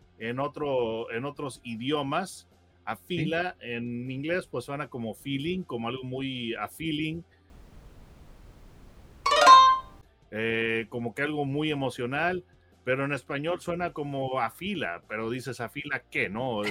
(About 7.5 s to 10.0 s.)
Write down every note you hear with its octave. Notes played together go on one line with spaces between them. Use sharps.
C#6
D5
D#5
F5
C5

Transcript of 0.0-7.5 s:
en, otro, en otros idiomas. Afila en inglés pues suena como feeling, como algo muy a feeling,